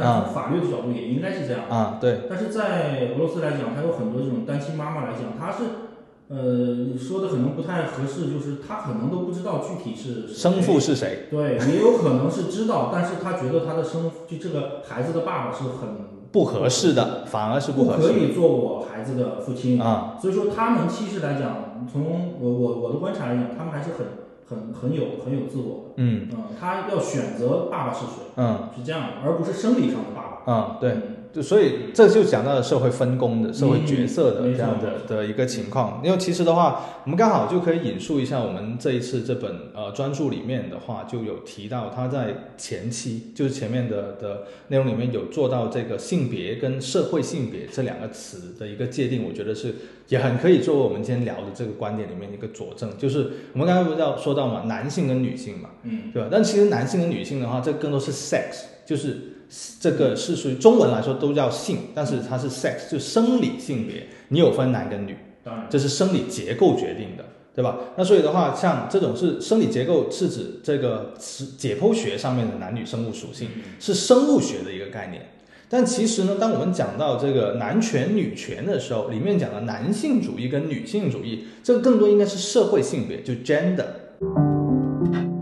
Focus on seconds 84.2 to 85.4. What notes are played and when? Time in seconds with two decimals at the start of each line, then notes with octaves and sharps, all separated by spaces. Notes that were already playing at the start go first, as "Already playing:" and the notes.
Already playing: D#2 F3
84.36 D3
84.69 C4
85.01 F3